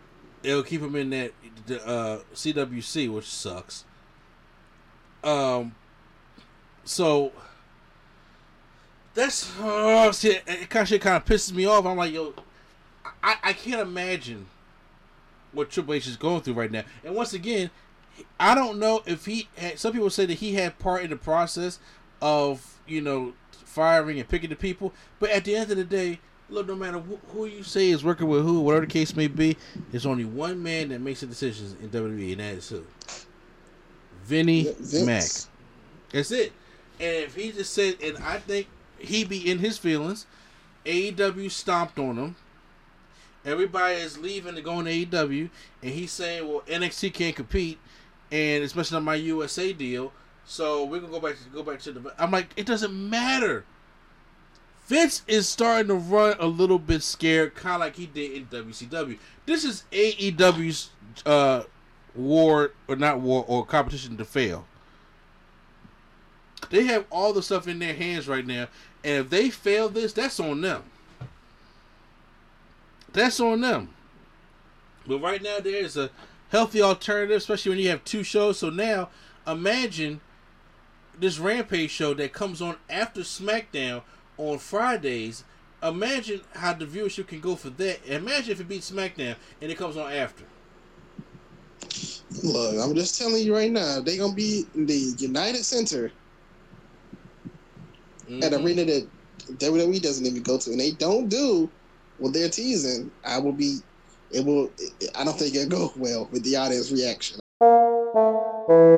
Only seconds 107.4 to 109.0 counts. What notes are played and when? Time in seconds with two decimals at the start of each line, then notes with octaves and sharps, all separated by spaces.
107.61 A#3
108.15 A3
108.69 E3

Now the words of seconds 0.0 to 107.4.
it'll keep them in that uh, CWC, which sucks. Um. So that's oh shit. It kind of shit kind of pisses me off. I'm like, yo, I I can't imagine what Triple H is going through right now. And once again, I don't know if he had. Some people say that he had part in the process of you know firing and picking the people, but at the end of the day, look, no matter who, who you say is working with who, whatever the case may be, there's only one man that makes the decisions in WWE, and that is who? Vinny Vince. Mac. That's it. And if he just said, and I think he be in his feelings, AEW stomped on him. Everybody is leaving to go on AEW, and he's saying, "Well, NXT can't compete, and especially on my USA deal, so we're gonna go back to go back to the." I'm like, it doesn't matter. Vince is starting to run a little bit scared, kind of like he did in WCW. This is AEW's uh, war or not war or competition to fail. They have all the stuff in their hands right now, and if they fail this, that's on them. That's on them. But right now, there is a healthy alternative, especially when you have two shows. So now, imagine this Rampage show that comes on after SmackDown on Fridays. Imagine how the viewership can go for that. Imagine if it beats SmackDown and it comes on after. Look, I'm just telling you right now, they're gonna be in the United Center at an arena that WWE doesn't even go to, and they don't do what they're teasing. I will be. It will. I don't think it'll go well with the audience reaction.